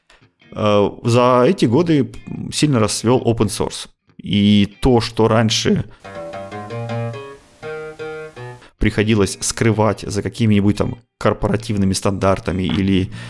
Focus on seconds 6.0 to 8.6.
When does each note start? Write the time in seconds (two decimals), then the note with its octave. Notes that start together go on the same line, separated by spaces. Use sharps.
6.04 G2
6.15 E2
6.33 G2
6.52 G#2
6.70 A#2
6.89 A#2
7.13 C#3
7.63 D#3
7.99 D#3
8.36 B2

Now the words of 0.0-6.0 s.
Э, за эти годы сильно расцвел open source. И то, что раньше